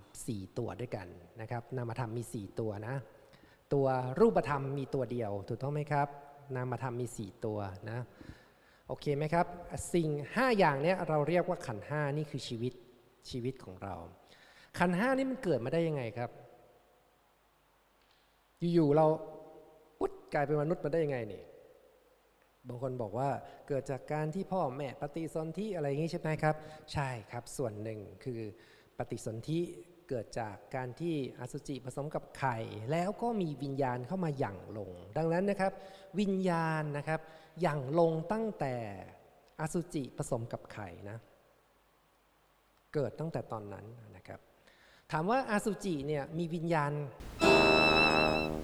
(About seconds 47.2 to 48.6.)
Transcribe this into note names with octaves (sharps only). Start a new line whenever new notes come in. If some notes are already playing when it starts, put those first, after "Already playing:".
D#2 C3 G#3 E4 E6